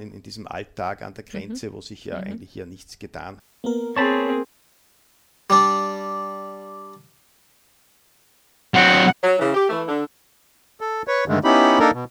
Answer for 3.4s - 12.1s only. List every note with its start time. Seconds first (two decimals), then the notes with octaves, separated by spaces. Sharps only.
3.64 A#3 B3 A#4
3.96 C4 G#4 C#5 A5 B5
5.50 G3 D4
8.74 F#3 C4 F#5
9.24 F#3
9.39 C#3 E3
9.54 G4
9.69 E3 A3
9.88 D3
10.81 A4
11.07 B4 C#5
11.28 G2 D3 D#3 G#3 A3
11.44 B3 C#4 D#4 E4 G4 B5
11.79 A#3 D4 D#4 A4 A#4
11.93 B2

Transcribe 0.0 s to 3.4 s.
in, in, diesem Alltag an der Grenze, mhm. wo sich ja mhm. eigentlich hier nichts getan